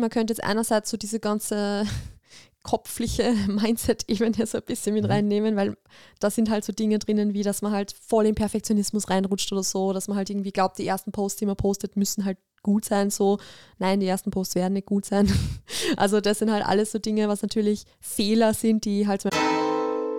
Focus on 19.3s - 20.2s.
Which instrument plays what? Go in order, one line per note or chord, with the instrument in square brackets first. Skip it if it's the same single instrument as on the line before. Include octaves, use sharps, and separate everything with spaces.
[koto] C4 D#4 A4 B4